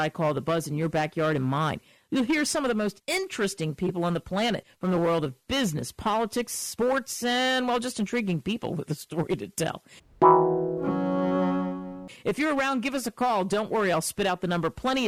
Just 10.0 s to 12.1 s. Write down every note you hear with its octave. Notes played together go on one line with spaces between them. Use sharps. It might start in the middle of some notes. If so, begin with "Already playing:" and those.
D#3 E3 F#4
F#3 C#4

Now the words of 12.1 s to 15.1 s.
If you're around, give us a call. Don't worry, I'll spit out the number plenty